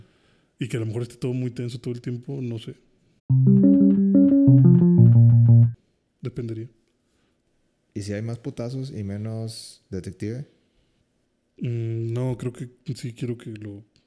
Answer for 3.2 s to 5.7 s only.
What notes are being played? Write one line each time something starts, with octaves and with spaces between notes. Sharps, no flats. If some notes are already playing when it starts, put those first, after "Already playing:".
C3
G3
C#4
G3
G3
C#4
C#4
C3
F3
F3
A#2
A#2
A#2
A#2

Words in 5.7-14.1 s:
Dependería. ¿Y si hay más putazos y menos detective? Mm, no, creo que sí quiero que lo,